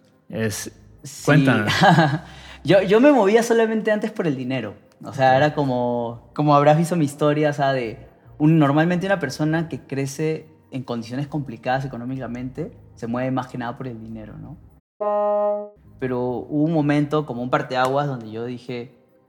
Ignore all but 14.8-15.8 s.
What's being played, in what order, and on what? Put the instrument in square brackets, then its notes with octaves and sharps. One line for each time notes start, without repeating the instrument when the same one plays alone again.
[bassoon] G#3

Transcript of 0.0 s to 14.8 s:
Es, Sí. Cuéntanos. yo, yo me movía solamente antes por el dinero. O sea, era como, como habrás visto mi historia, o sea, de un, normalmente una persona que crece en condiciones complicadas económicamente se mueve más que nada por el dinero, ¿no?